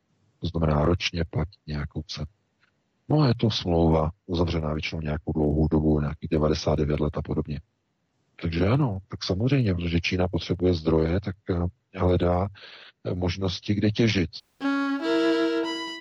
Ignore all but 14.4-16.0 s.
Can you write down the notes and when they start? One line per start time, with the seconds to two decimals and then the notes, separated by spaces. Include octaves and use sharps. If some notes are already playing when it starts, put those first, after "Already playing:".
14.61 C#4
15.02 E4 A#4
15.65 B5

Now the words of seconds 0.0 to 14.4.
To znamená, ročně platí nějakou cenu. No a je to smlouva uzavřená většinou nějakou dlouhou dobu, nějakých 99 let a podobně. Takže ano, tak samozřejmě, protože Čína potřebuje zdroje, tak eh, hledá eh, možnosti, kde těžit.